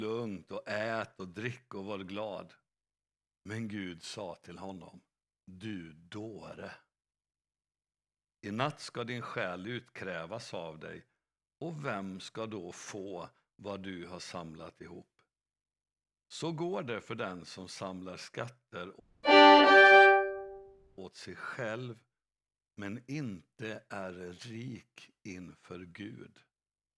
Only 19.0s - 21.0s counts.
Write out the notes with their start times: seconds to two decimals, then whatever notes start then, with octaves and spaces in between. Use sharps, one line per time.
19.27 D4 G4 D5
19.65 G4 D5 G5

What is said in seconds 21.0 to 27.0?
åt sig själv men inte är rik inför Gud.